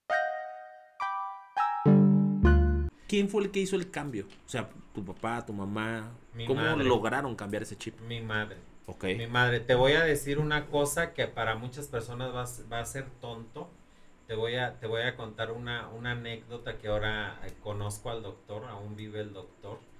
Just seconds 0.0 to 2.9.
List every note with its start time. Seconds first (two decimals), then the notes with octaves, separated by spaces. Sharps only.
0.10 D#5 F5 F#5 G6 A#6
1.00 G5 B5 D6
1.57 G5 G#5 A#5 E6
1.86 D3 G3
2.43 D2 F4 F#6